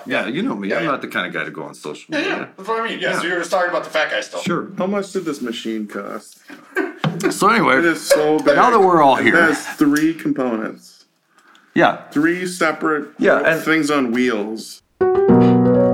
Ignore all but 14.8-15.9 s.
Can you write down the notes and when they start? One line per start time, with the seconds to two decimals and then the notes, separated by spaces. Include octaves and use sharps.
15.01 F#4
15.15 G4
15.28 B2 F#3 B3 A#4
15.65 B4
15.74 C#5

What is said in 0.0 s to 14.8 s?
Yeah, you know me. I'm yeah. not the kind of guy to go on social media. yeah. That's what I mean. Yeah. Yeah. So you were just talking about the fat guy still. Sure. How much did this machine cost? So anyway, is so big. Now that we're all here, It has three components. Yeah. Three separate Yeah, and- things on wheels.